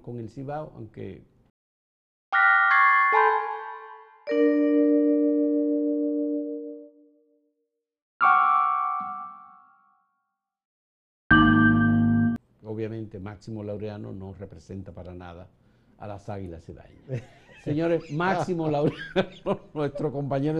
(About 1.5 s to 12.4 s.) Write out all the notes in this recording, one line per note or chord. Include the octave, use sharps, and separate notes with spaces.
G5 D6 F6 F#6 A#6 B6
C#6 G#6 A6 C7
A4 G#5 A5 B5 C6 G6
D4 A#4 D5
F#5 G5 C#6 D6 E6 F6
G#1 A#3 D#4 D6 G6 F#7